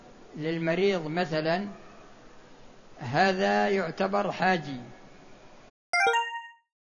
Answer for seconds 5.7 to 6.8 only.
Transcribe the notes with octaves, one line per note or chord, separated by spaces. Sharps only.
F5
G5
A#4
A#5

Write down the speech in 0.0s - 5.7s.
للمريض مثلا هذا يعتبر حاجي.